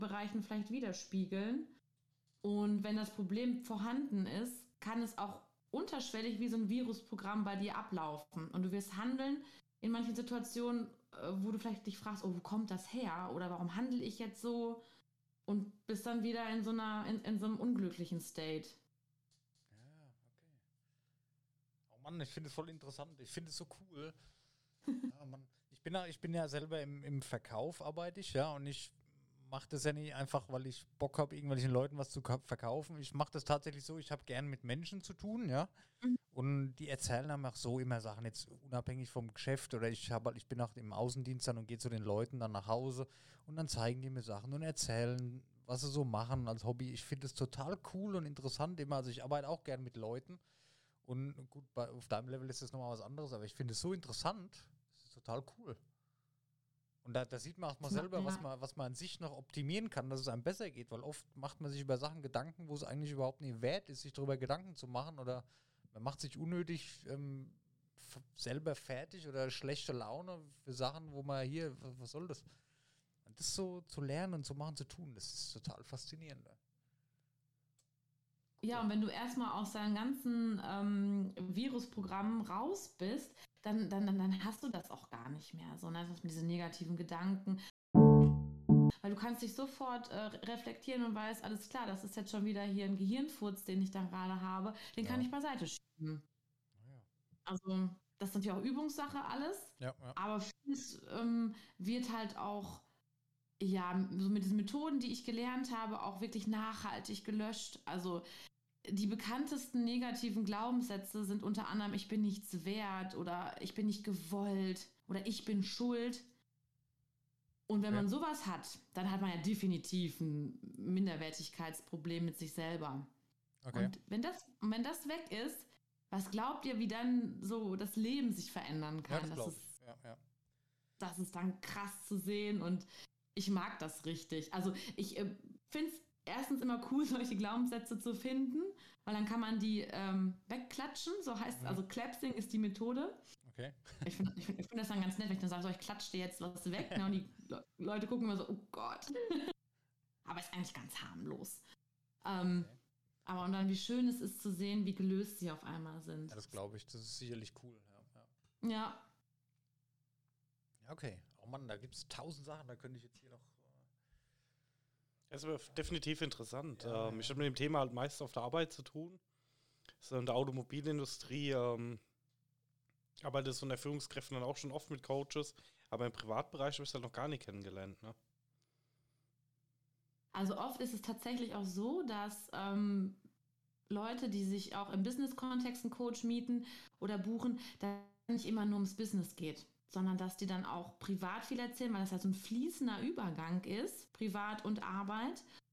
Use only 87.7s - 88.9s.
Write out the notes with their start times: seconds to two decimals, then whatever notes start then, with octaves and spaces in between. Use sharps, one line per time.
87.94 D2 D3 A3 D4 A4
88.69 D3 A3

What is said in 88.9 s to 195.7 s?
Weil du kannst dich sofort äh, reflektieren und weißt, alles klar, das ist jetzt schon wieder hier ein Gehirnfurz, den ich dann gerade habe. Den kann Ja. ich beiseite schieben. Ja, Also, das sind ja auch Übungssache alles. ja. Aber vieles ähm, wird halt auch, ja, so mit diesen Methoden, die ich gelernt habe, auch wirklich nachhaltig gelöscht. Also die bekanntesten negativen Glaubenssätze sind unter anderem, ich bin nichts wert oder ich bin nicht gewollt oder ich bin schuld. Und wenn Ja. man sowas hat, dann hat man ja definitiv ein Minderwertigkeitsproblem mit sich selber. Okay. Und wenn das, wenn das weg ist, was glaubt ihr, wie dann so das Leben sich verändern ja, kann? das das, glaube ist. Ja, ja. das ist dann krass zu sehen und ich mag das richtig. Also ich äh, finde es erstens immer cool, solche Glaubenssätze zu finden, weil dann kann man die ähm, wegklatschen. So heißt Mhm. also Clapsing ist die Methode. Okay. Ich finde find, find das dann ganz nett, wenn ich dann sage, so, ich klatsche dir jetzt was weg. Ne, und die Le Leute gucken immer so, oh Gott. Aber ist eigentlich ganz harmlos. Ähm, Okay. Aber und dann, wie schön es ist zu sehen, wie gelöst sie auf einmal sind. Ja, das glaube ich. Das ist sicherlich cool. Ja. Ja, ja okay. Oh Mann, da gibt es tausend Sachen, da könnte ich jetzt hier noch. Das ist aber definitiv interessant. Ja, ähm, ja. Ich habe mit dem Thema halt meist auf der Arbeit zu tun. So in der Automobilindustrie ähm, arbeite so in der Führungskräften dann auch schon oft mit Coaches, aber im Privatbereich habe ich es halt noch gar nicht kennengelernt. Ne? Also oft ist es tatsächlich auch so, dass ähm, Leute, die sich auch im Business-Kontext einen Coach mieten oder buchen, da nicht immer nur ums Business geht, sondern dass die dann auch privat viel erzählen, weil das halt so ein fließender Übergang ist, privat und Arbeit.